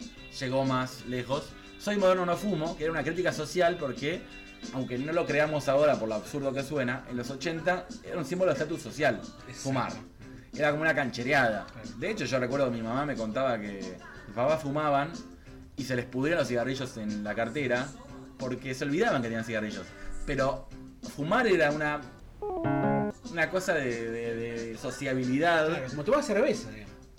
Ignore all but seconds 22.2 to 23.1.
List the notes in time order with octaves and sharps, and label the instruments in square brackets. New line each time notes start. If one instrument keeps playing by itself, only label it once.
[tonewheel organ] G#4
F#4
E4
[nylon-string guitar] C#3 [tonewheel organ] D#4
[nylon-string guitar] G#3 [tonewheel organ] C#4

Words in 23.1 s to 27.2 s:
una cosa de, de- de sociabilidad Claro, como tomar cerveza, digamos.